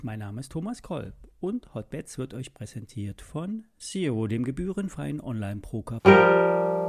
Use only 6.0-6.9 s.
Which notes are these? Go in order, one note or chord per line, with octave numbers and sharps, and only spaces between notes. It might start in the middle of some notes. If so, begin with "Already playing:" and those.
F3 G3 G4 A#4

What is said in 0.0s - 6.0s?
Mein Name ist Thomas Kolb und Hotbets wird euch präsentiert von Zero, dem gebührenfreien Online-Broker